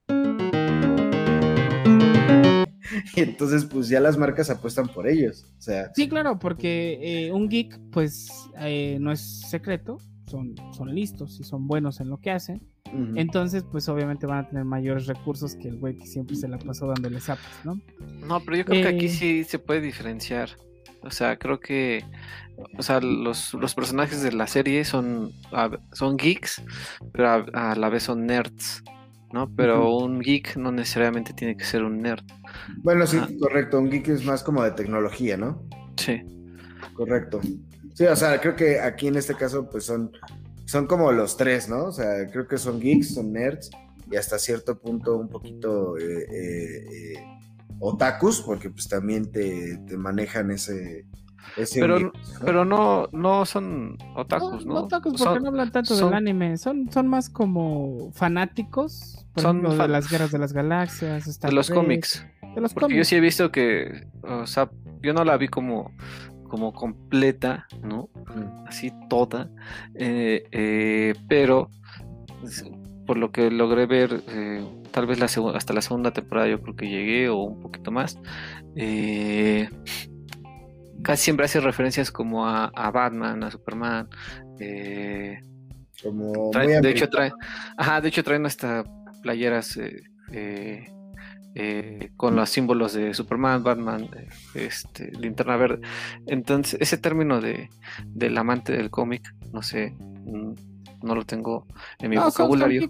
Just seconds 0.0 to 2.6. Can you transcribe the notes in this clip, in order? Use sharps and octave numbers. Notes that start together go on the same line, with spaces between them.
C#4
A3
F#3
D#3
D#2
C#4
G#3
D#3
D#2
D#3
C3
C3
A3
D#3
C3
C#4
F#3